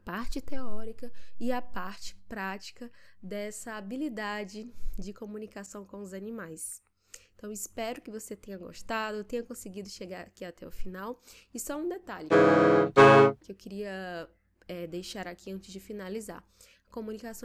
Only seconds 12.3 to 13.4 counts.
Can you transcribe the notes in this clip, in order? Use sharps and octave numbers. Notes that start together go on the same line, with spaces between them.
G#2 C#3 E3
A2 C#3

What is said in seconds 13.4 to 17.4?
que eu queria é, deixar aqui antes de finalizar comunicação